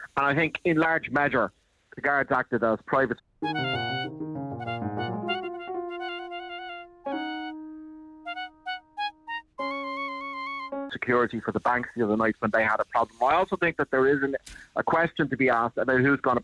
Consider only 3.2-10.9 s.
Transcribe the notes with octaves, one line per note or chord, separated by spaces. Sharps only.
D#3 G#5
C3 F#5
F5
A#2 F#5
C3
D#3
D#3
C#3
A#2
F#5
A#2 F5
G#2
A#2 F#5
F#3
G#3
F4
F#4 F5
F#5
F4 F5
F#5
F5
F#4
F4
F5
F#5
F5
F#5
F5
F#5
F5
F#5
F5
C#4 G#5
D#4 F#5
F5
F#5
F#5
G#5
A#5
C#4 C6
C#6
C6
C#6
C6
C#6
C6
C#6
C6
C#4